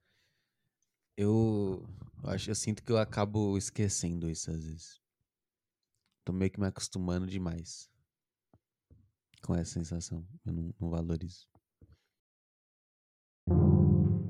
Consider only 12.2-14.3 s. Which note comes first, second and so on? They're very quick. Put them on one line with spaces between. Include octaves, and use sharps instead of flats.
F2 F3 D3 G#2 G3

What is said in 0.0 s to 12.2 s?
Eu, eu acho, eu sinto que eu acabo esquecendo isso às vezes. Tô meio que me acostumando demais com essa sensação. Eu não, não valorizo.